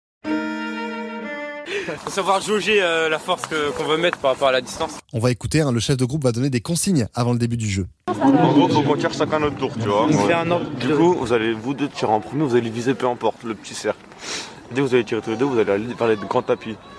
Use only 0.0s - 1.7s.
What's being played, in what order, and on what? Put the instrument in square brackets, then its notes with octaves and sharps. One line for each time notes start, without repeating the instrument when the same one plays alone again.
[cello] A3 A#4 [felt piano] D#4
[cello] D4